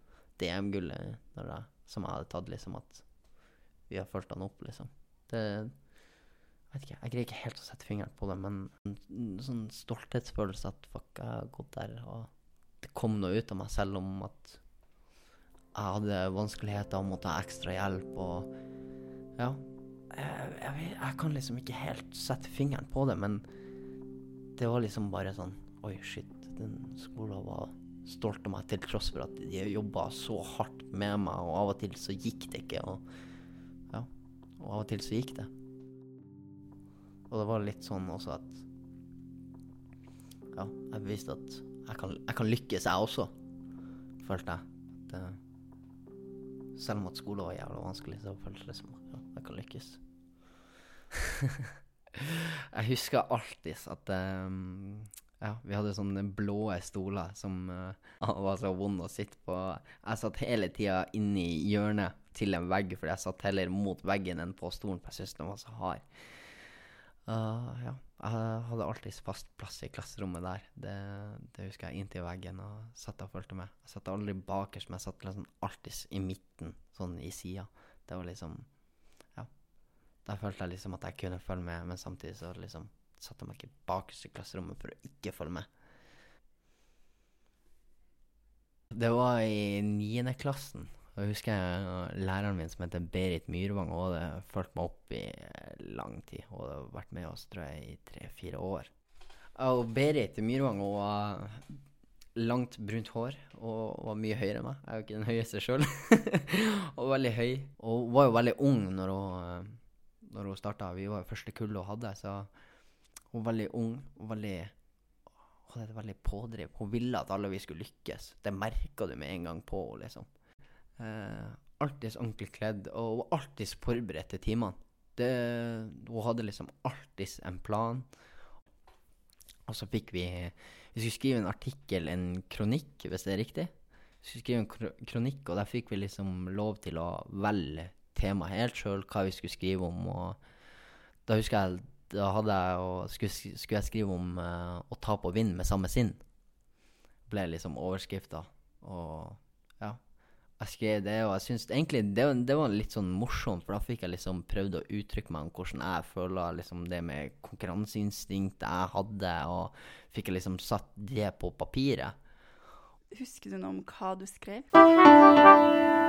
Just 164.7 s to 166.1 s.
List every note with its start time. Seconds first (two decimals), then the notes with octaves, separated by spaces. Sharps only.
164.75 E4 G4
164.97 F#4
165.05 D4
165.21 G4
165.36 D4
165.44 G4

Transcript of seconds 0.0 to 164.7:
det EM-gullet som jeg hadde tatt, liksom at vi har fulgt han opp, liksom. Det vet ikke, jeg greier ikke helt å sette fingeren på det, men en sånn stolthetsfølelse at fuck, jeg har gått der, og det kom noe ut av meg, selv om at jeg hadde vanskeligheter og måtte ha ekstra hjelp, og ja. Jeg, jeg, jeg kan liksom ikke helt sette fingeren på det, men det var liksom bare sånn Oi, shit, den skolen var stolt av meg, til tross for at de jobba så hardt med meg, og av og til så gikk det ikke, og ja. Og av og til så gikk det. Og det var litt sånn også at Ja, jeg beviste at jeg kan, jeg kan lykkes, jeg også, følte jeg. At, uh, selv om at skole var jævla vanskelig, så føltes det som ja, jeg kan lykkes. Jeg husker alltid at um, ja, vi hadde sånne blå stoler som uh, var så vonde å sitte på. Jeg satt hele tida inni hjørnet til en vegg, fordi jeg satt heller mot veggen enn på stolen, for jeg syntes den var så hard. Uh, ja, jeg hadde alltid fast plass i klasserommet der. Det, det husker jeg inntil veggen og satt og fulgte med. Jeg satt aldri bakerst, men jeg satt liksom alltid i midten, sånn i sida. Det var liksom Ja. Der følte jeg liksom at jeg kunne følge med, men samtidig så liksom satte jeg meg ikke bakerst i klasserommet for å ikke følge med. Det var i niende klassen. Jeg husker jeg, læreren min som heter Berit Myrvang, og hadde fulgt meg opp i lang tid. Hun hadde vært med oss tror jeg, i tre-fire år. Og Berit Myrvang hun var langt, brunt hår og var mye høyere enn meg. Jeg er jo ikke den høyeste sjøl. og veldig høy. Og hun var jo veldig ung når hun, når hun starta. Vi var jo første kullet hun hadde, så hun var veldig ung og veldig Hun hadde veldig pådriv. Hun ville at alle vi skulle lykkes. Det merka du med en gang på henne, liksom. Eh, alltid ordentlig kledd, og var alltid forberedt til timene. Hun hadde liksom alltid en plan. Og så fikk vi Vi skulle skrive en artikkel, en kronikk, hvis det er riktig. Vi skulle skrive en kronikk, og der fikk vi liksom lov til å velge tema helt sjøl, hva vi skulle skrive om. Og da husker jeg da hadde jeg og skulle, skulle jeg skrive om uh, å tape og vinne med samme sinn. Ble liksom overskrifta. Og. Jeg skrev det, og jeg syns egentlig det, det, var litt sånn morsomt, for da fikk jeg liksom prøvd å uttrykke meg om hvordan jeg føler liksom det med konkurranseinstinktet jeg hadde, og fikk jeg liksom satt det på papiret. Husker du noe om hva du skrev?